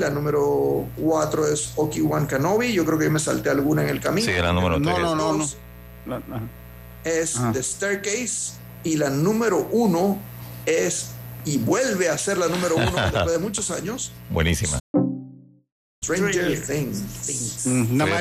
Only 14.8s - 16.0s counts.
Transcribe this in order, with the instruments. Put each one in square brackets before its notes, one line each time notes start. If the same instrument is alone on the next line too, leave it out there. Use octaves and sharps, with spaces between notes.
[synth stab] C3 F#3 C4 D4